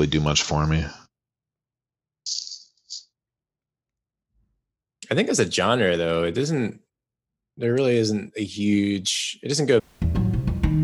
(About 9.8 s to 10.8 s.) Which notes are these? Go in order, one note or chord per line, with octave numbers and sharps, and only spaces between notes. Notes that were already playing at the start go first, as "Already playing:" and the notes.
E2
A1 F#3
C3
F2
D#3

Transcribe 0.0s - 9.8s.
do much for me. I think as a genre, though, it doesn't. There really isn't a huge. It doesn't go